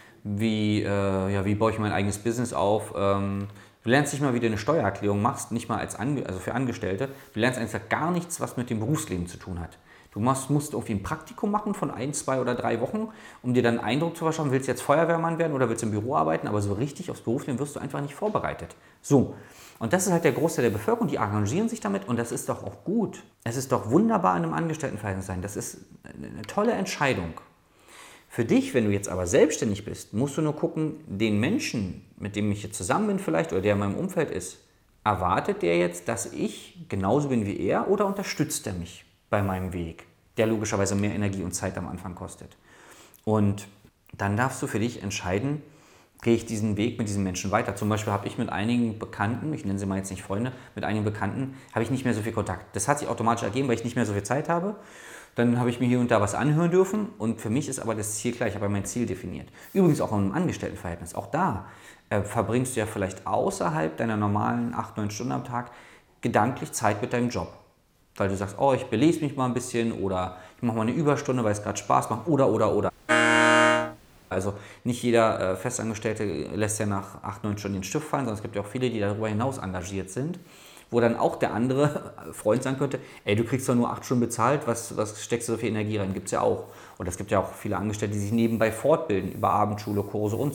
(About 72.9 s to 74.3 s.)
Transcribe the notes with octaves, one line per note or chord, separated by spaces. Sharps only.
A#2 D#4